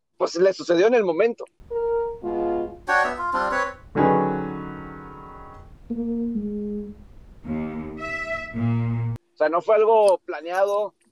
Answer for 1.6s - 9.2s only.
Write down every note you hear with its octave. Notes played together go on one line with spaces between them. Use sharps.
A#4
B2 G#3 F4
D4 F#4 C#5 G5
B3 E5
F4
G3 C4 D4 F4
C4 B4 C#5
D3 D#3 F#3 C#4 G#4 B4
A#3
G#3
D#2
E5
A#2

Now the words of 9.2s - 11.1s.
O sea, no fue algo planeado,